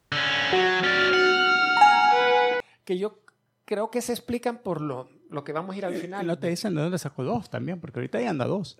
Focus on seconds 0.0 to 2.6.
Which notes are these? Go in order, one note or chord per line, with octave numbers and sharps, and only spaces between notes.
D3 C#4
F#3 F#4
C#4 D5 F6
F#5
G#5 A#5
B4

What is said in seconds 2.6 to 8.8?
que yo creo que se explican por lo, lo que vamos a ir al final. No te dicen de dónde sacó dos también, porque ahorita ya anda dos.